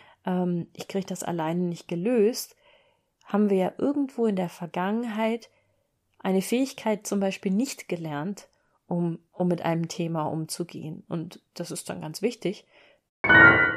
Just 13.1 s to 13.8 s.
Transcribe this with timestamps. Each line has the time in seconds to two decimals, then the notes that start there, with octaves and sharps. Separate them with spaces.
13.24 C#7
13.29 F#6
13.35 A#6
13.40 F6
13.45 B6